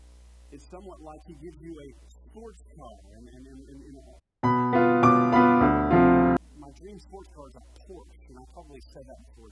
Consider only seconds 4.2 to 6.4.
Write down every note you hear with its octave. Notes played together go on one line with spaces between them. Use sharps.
B2 B5
B3 F4
B2 D6
B3 F4 B5
D2
C3 F3 C4 F4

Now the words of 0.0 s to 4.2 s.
it's somewhat like He gives you a sports car, and, and, and, and, and